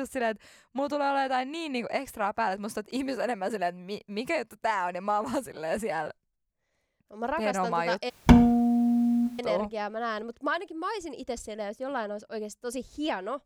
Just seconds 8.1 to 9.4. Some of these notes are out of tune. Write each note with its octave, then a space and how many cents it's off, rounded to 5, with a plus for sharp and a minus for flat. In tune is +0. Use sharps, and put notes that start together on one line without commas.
A#3 +35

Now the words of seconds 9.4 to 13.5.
energiaa, mä näen. Mutta mä ainakin mä olisin itse silleen, jos jollain olisi oikeasti tosi hieno,